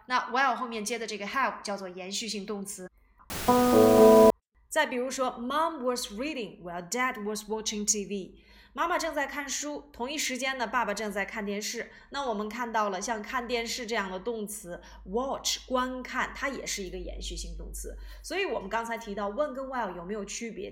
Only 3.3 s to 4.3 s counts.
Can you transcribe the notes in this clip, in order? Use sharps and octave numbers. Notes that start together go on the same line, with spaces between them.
B3
A2
A2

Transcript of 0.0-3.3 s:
那 while 后面接的这个 have 叫做延续性动词。